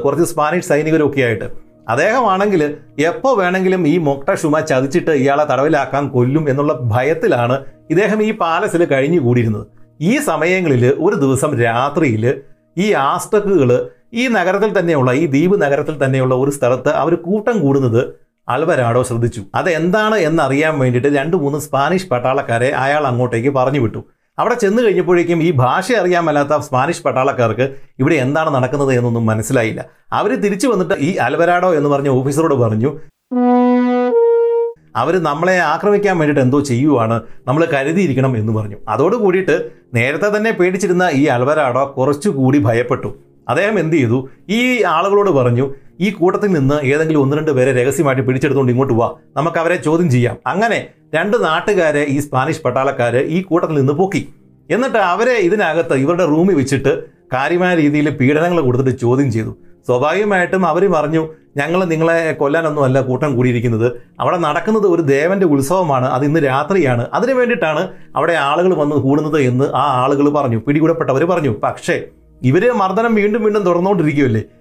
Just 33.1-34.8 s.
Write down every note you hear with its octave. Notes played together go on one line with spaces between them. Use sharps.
B3
A#4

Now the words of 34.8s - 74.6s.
അവർ നമ്മളെ ആക്രമിക്കാൻ വേണ്ടിയിട്ട് എന്തോ ചെയ്യുവാണ് നമ്മൾ കരുതിയിരിക്കണം എന്ന് പറഞ്ഞു. അതോട് കൂടിയിട്ട് നേരത്തെ തന്നെ പേടിച്ചിരുന്ന ഈ അൽവരാഡോ കുറച്ചുകൂടി ഭയപ്പെട്ടു. അദ്ദേഹം എന്ത് ചെയ്തു? ഈ ആളുകളോട് പറഞ്ഞു ഈ കൂട്ടത്തിൽ നിന്ന് ഏതെങ്കിലും ഒന്ന് രണ്ട് പേരെ രഹസ്യമായിട്ട് പിടിച്ചെടുത്തുകൊണ്ട് ഇങ്ങോട്ട് വാ നമുക്ക് അവരെ ചോദ്യം ചെയ്യാം. അങ്ങനെ രണ്ട് നാട്ടുകാരെ ഈ സ്പാനിഷ് പട്ടാളക്കാര് ഈ കൂട്ടത്തിൽ നിന്ന് പൊക്കി. എന്നിട്ട് അവരെ ഇതിനകത്ത് ഇവരുടെ റൂമിൽ വെച്ചിട്ട് കാര്യമായ രീതിയിൽ പീഡനങ്ങൾ കൊടുത്തിട്ട് ചോദ്യം ചെയ്തു. സ്വാഭാവികമായിട്ടും അവർ പറഞ്ഞു ഞങ്ങൾ നിങ്ങളെ കൊല്ലാനൊന്നുമല്ല കൂട്ടം കൂടിയിരിക്കുന്നത്. അവിടെ നടക്കുന്നത് ഒരു ദേവന്റെ ഉത്സവമാണ്. അത് ഇന്ന് രാത്രിയാണ്. അതിനു വേണ്ടിയിട്ടാണ് അവിടെ ആളുകൾ വന്ന് കൂടുന്നത് എന്ന് ആ ആളുകൾ പറഞ്ഞു. പിടികൂടപ്പെട്ടവർ പറഞ്ഞു. പക്ഷേ ഇവർ മർദ്ദനം വീണ്ടും വീണ്ടും തുറന്നുകൊണ്ടിരിക്കുകയല്ലേ?